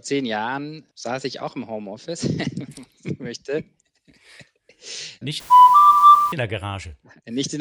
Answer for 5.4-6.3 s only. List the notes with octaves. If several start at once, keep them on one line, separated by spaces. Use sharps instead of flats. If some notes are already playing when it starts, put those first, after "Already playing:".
B5
D6
D6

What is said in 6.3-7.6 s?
in der Garage. Nicht in